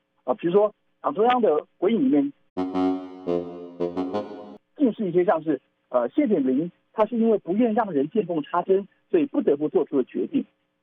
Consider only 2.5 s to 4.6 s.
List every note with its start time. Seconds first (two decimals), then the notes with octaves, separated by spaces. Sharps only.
2.56 F#2
2.74 F#2
3.26 F2
3.79 F2
3.96 F#2
4.13 G#2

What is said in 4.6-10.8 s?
尽是一些像是呃谢点林，他是因为不愿让人见缝插针，所以不得不做出的决定。